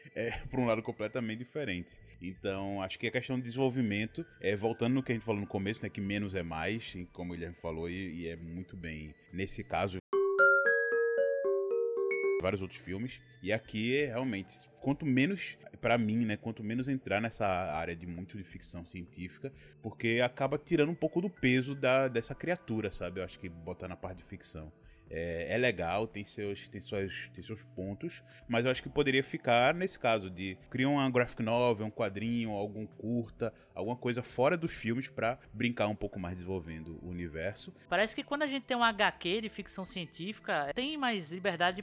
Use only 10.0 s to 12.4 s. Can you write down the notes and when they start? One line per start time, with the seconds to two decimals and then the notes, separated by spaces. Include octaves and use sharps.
10.13 G4 C#6
10.39 C#5 F6
10.65 A#4 G#6
10.92 A#4
11.18 C#5
11.45 G4
11.71 A#4
11.97 G4
12.11 C#7
12.24 G4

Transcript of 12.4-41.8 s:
vários outros filmes. E aqui, é, realmente, quanto menos, pra mim, né? Quanto menos entrar nessa área de muito de ficção científica, porque acaba tirando um pouco do peso da, dessa criatura, sabe? Eu acho que botar na parte de ficção. É, é legal, tem seus, tem, suas, tem seus pontos, mas eu acho que poderia ficar nesse caso de criar uma graphic novel, um quadrinho, algum curta, alguma coisa fora dos filmes pra brincar um pouco mais desenvolvendo o universo. Parece que quando a gente tem um HQ de ficção científica, tem mais liberdade de